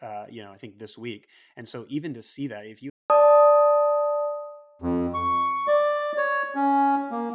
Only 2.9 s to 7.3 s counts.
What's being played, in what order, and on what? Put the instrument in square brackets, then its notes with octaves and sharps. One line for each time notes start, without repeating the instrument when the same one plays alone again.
[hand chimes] D5 A5 D#6
[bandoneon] F2
C#6
D5
C#5
C#4
A#3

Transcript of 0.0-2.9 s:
Uh, you know, I think this week, and so even to see that, if you